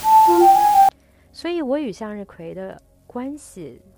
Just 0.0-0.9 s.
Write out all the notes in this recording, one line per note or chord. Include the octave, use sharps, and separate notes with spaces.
A5
F4
G5
G#5
G5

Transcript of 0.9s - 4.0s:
所以，我与向日葵的关系